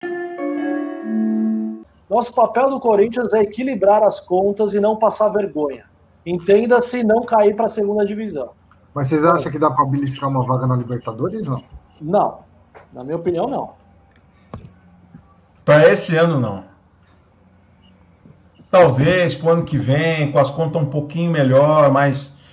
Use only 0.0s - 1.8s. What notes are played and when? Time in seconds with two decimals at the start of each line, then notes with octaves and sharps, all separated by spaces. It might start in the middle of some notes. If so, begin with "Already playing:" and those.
0.03 F4
0.38 D4 C#5
0.58 E4 F#4
1.03 A3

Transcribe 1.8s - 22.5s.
Nosso papel do Corinthians é equilibrar as contas e não passar vergonha. Entenda-se não cair para a segunda divisão. Mas vocês acham que dá para beliscar uma vaga na Libertadores? Não. Não. Na minha opinião, não. Para esse ano, não. Talvez para o ano que vem, com as contas um pouquinho melhor, mais